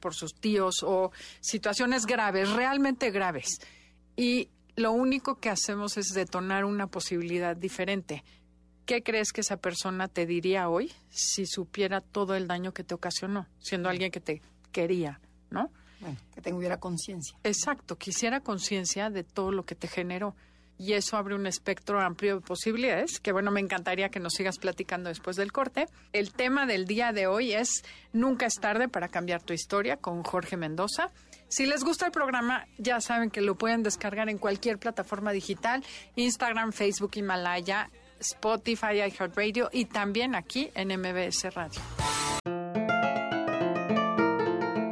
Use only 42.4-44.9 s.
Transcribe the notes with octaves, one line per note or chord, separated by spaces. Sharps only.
F3
A3
F5
C#4 E5
F5
E4 F#5
D#5
E5
F3
D#5
A3
D5
A2 A#4
A4
F3
A#4
A3